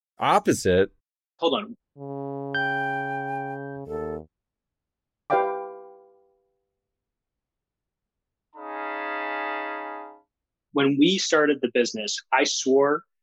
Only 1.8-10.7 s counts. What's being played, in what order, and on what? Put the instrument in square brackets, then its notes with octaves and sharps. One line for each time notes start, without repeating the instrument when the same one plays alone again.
[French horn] C#3
[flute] G5 [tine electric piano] G6
[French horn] D#2 [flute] A4
[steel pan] G4 B4 D5 F5 G5 D6
[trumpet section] C#4 D#4 G#4 F5 A5 B5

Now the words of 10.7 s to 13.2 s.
When we started the business, I swore